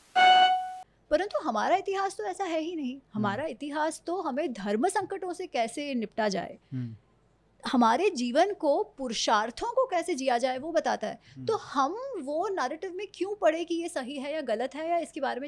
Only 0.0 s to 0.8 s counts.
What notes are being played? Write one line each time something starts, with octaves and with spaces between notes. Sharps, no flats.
F#5